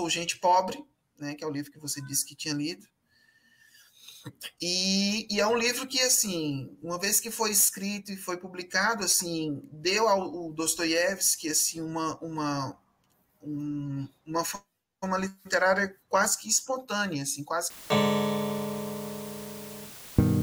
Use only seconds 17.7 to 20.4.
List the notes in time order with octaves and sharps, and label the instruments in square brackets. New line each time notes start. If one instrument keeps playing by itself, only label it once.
[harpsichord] G#2 D3
[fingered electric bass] G2 B2 D#3